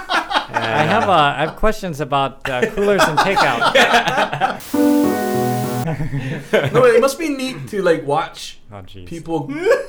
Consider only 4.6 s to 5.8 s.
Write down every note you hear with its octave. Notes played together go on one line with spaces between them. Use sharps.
B3 D4
G#3 F#4
B2
B2